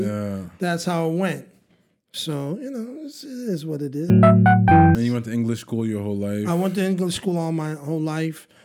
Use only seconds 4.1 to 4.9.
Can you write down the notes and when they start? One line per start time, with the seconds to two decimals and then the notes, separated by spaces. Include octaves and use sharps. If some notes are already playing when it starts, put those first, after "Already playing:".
Already playing: A2 F#3
4.23 E5
4.46 F#5
4.68 F#2 E3 G5